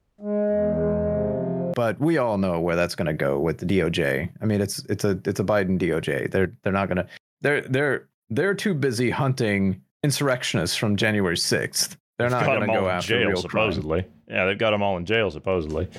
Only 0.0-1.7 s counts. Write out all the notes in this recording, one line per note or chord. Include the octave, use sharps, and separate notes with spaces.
G#3
E2
G#3
C3
F3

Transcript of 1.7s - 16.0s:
But we all know where that's going to go with the DOJ. I mean, it's it's a it's a Biden DOJ. They're they're not going to they're they're they're too busy hunting insurrectionists from January sixth. They're not going to go after jail, real supposedly. crime. Yeah, they've got them all in jail supposedly.